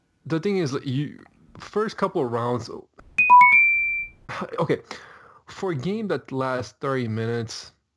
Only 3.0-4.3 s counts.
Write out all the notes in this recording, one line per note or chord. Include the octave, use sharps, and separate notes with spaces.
D#7
B5
C#7
D7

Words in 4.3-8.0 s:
Okay, for a game that lasts 30 minutes,